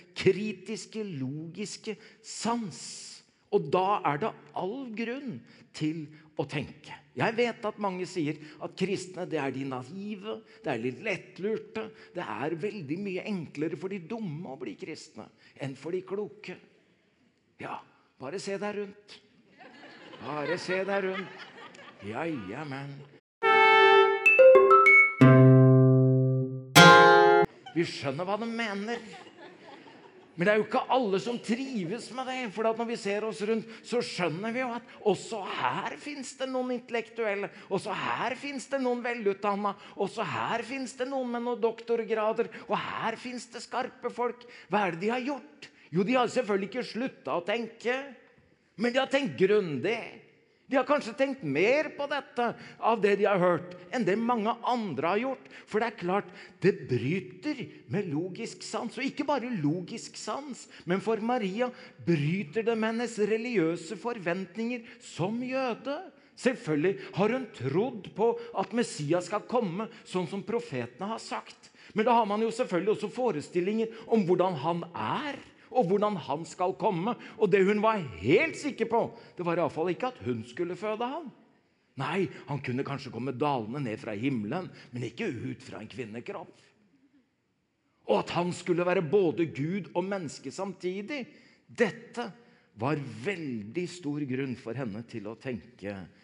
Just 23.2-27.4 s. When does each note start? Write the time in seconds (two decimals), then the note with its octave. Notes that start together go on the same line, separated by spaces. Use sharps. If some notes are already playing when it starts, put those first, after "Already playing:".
23.44 G4 A4
24.26 E7
24.39 C5
24.55 G4
24.71 E6
24.86 C#7
25.21 C3
26.76 F3 F4 G#4